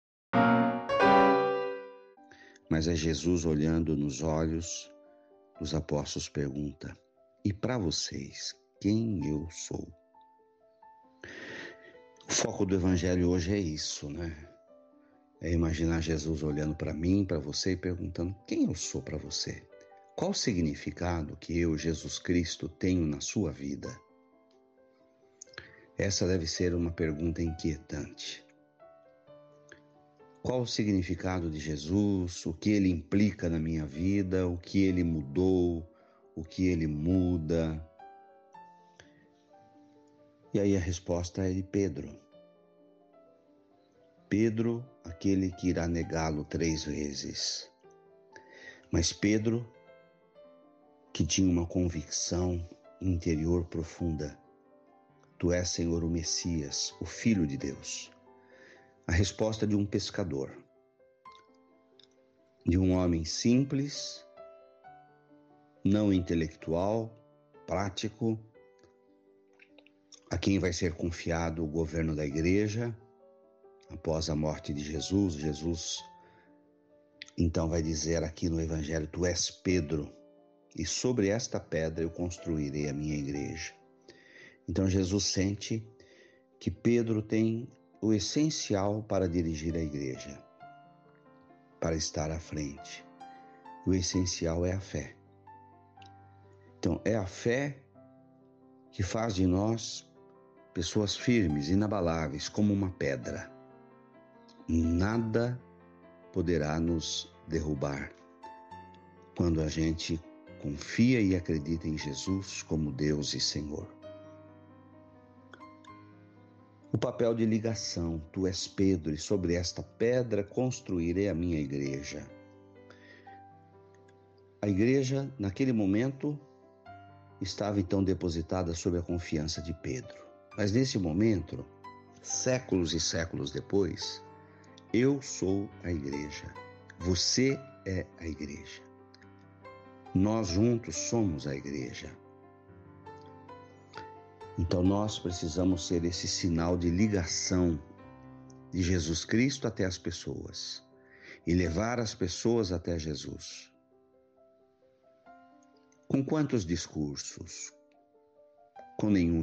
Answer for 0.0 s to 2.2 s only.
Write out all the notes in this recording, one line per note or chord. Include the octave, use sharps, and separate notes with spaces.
B2 F#3 A#3 C#4
C#5
C#3 G3 C#4 G4 B4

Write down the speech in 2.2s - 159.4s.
Mas é Jesus olhando nos olhos dos apóstolos pergunta: e para vocês, quem eu sou. O foco do Evangelho hoje é isso, né? É imaginar Jesus olhando para mim, para você e perguntando: quem eu sou para você? Qual o significado que eu, Jesus Cristo, tenho na sua vida? Essa deve ser uma pergunta inquietante. Qual o significado de Jesus? O que ele implica na minha vida? O que ele mudou? O que ele muda? E aí a resposta é de Pedro. Pedro, aquele que irá negá-lo três vezes. Mas Pedro, que tinha uma convicção interior profunda: Tu és, Senhor, o Messias, o Filho de Deus. A resposta de um pescador, de um homem simples, não intelectual, prático, a quem vai ser confiado o governo da igreja após a morte de Jesus. Jesus então vai dizer aqui no Evangelho: Tu és Pedro, e sobre esta pedra eu construirei a minha igreja. Então Jesus sente que Pedro tem o essencial para dirigir a igreja, para estar à frente. O essencial é a fé. Então, é a fé que faz de nós pessoas firmes, inabaláveis, como uma pedra. Nada poderá nos derrubar quando a gente confia e acredita em Jesus como Deus e Senhor. O papel de ligação, tu és Pedro, e sobre esta pedra construirei a minha igreja. A igreja, naquele momento, estava então depositada sob a confiança de Pedro. Mas nesse momento, séculos e séculos depois, eu sou a igreja. Você é a igreja. Nós juntos somos a igreja. Então nós precisamos ser esse sinal de ligação de Jesus Cristo até as pessoas e levar as pessoas até Jesus. Com quantos discursos? Com nenhum